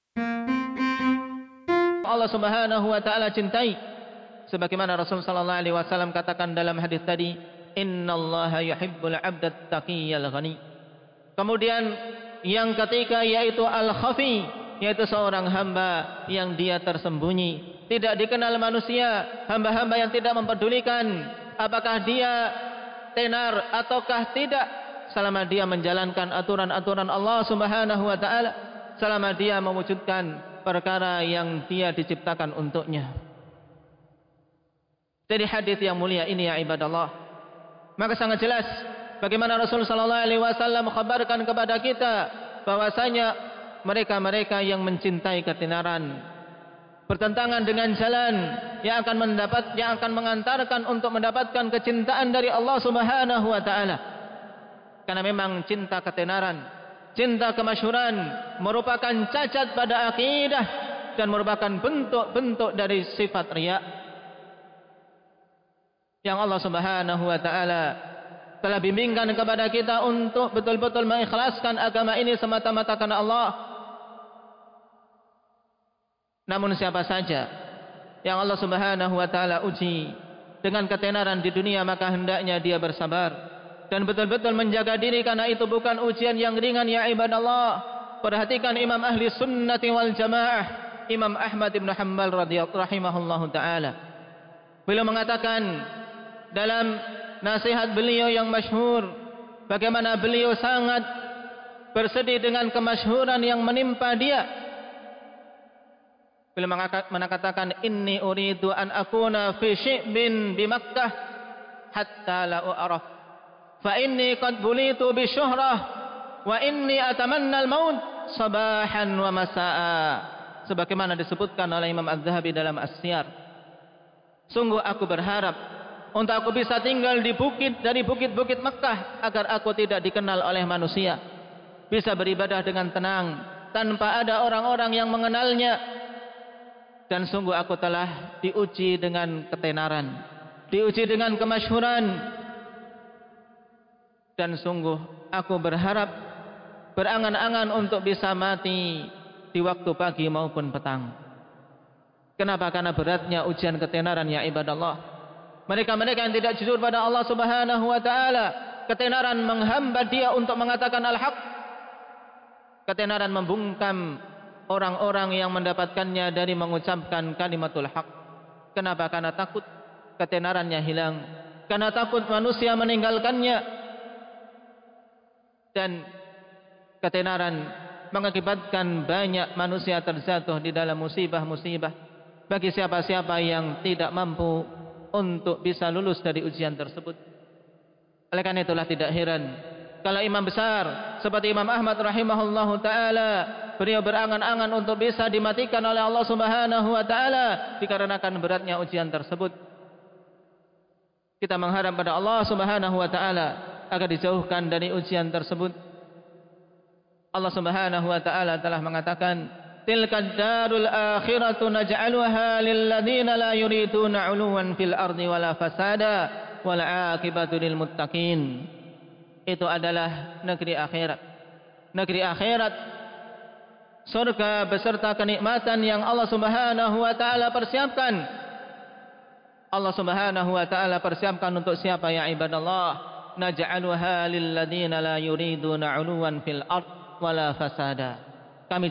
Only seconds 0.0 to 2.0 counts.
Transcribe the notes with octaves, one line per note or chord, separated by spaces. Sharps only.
A#3
C4
C4
F4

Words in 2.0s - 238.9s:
Allah Subhanahu wa taala cintai. Sebagaimana Rasul sallallahu alaihi wasallam katakan dalam hadis tadi innallaha yuhibbul 'abdat taqiyal ghani. Kemudian yang ketiga yaitu al-khafi yaitu seorang hamba yang dia tersembunyi. Tidak dikenal manusia, hamba-hamba yang tidak mempedulikan apakah dia tenar ataukah tidak selama dia menjalankan aturan-aturan Allah Subhanahu wa taala, selama dia mewujudkan perkara yang dia diciptakan untuknya. Jadi hadis yang mulia ini ya ibadallah. Maka sangat jelas bagaimana Rasul sallallahu alaihi wasallam mengkhabarkan kepada kita bahwasanya mereka-mereka yang mencintai ketenaran bertentangan dengan jalan yang akan mendapat yang akan mengantarkan untuk mendapatkan kecintaan dari Allah Subhanahu wa taala. Karena memang cinta ketenaran, cinta kemasyhuran merupakan cacat pada akidah dan merupakan bentuk-bentuk dari sifat riya. Yang Allah Subhanahu wa taala telah bimbingkan kepada kita untuk betul-betul mengikhlaskan agama ini semata-mata karena Allah namun siapa saja yang Allah Subhanahu wa taala uji dengan ketenaran di dunia maka hendaknya dia bersabar dan betul-betul menjaga diri karena itu bukan ujian yang ringan ya ibadallah. Perhatikan Imam Ahli Sunnati wal Jamaah Imam Ahmad bin Hanbal radhiyallahu taala. Beliau mengatakan dalam nasihat beliau yang masyhur bagaimana beliau sangat bersedih dengan kemasyhuran yang menimpa dia Beliau mengatakan inni uridu an akuna fi syi'bin bi Makkah hatta la u'raf. Fa inni qad bulitu bi syuhrah wa inni atamanna al-maut sabahan wa masa'a. Sebagaimana disebutkan oleh Imam Az-Zahabi dalam As-Siyar. Sungguh aku berharap untuk aku bisa tinggal di bukit dari bukit-bukit Makkah agar aku tidak dikenal oleh manusia. Bisa beribadah dengan tenang tanpa ada orang-orang yang mengenalnya dan sungguh aku telah diuji dengan ketenaran diuji dengan kemasyhuran dan sungguh aku berharap berangan-angan untuk bisa mati di waktu pagi maupun petang kenapa karena beratnya ujian ketenaran ya ibadallah mereka-mereka yang tidak jujur pada Allah Subhanahu wa taala ketenaran menghambat dia untuk mengatakan al-haq ketenaran membungkam orang-orang yang mendapatkannya dari mengucapkan kalimatul haq. Kenapa? Karena takut ketenarannya hilang. Karena takut manusia meninggalkannya. Dan ketenaran mengakibatkan banyak manusia terjatuh di dalam musibah-musibah. Bagi siapa-siapa yang tidak mampu untuk bisa lulus dari ujian tersebut. Oleh karena itulah tidak heran. Kalau imam besar seperti Imam Ahmad rahimahullahu taala beliau berangan-angan untuk bisa dimatikan oleh Allah Subhanahu wa taala dikarenakan beratnya ujian tersebut. Kita mengharap pada Allah Subhanahu wa taala agar dijauhkan dari ujian tersebut. Allah Subhanahu wa taala telah mengatakan, "Tilka darul akhiratu naj'aluha lil ladzina la yuriduna 'uluwan fil ardi wala fasada wal 'aqibatu lil muttaqin." Itu adalah negeri akhirat. Negeri akhirat surga beserta kenikmatan yang Allah Subhanahu wa taala persiapkan. Allah Subhanahu wa taala persiapkan untuk siapa ya ibadallah? Naj'aluha lil ladzina la yuriduna 'uluwan fil ard wala fasada. Kami